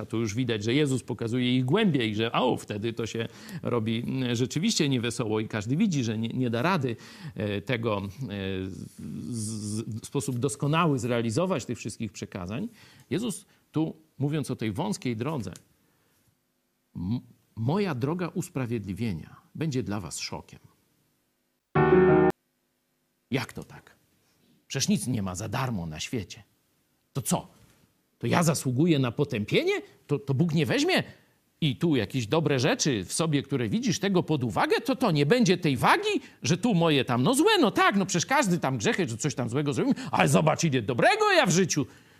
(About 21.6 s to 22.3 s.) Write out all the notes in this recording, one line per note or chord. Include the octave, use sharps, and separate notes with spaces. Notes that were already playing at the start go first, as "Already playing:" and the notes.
D#2 F#4
F#3
D#3